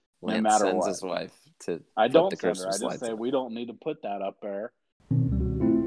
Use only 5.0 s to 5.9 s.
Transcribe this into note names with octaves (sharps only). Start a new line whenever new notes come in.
B2 D#3 C4 C#4
C#2 G3
F#4
A3 C4 E4 F4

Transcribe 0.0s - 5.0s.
no Lance matter what. His wife to I don't send her. I just say we don't need to put that up there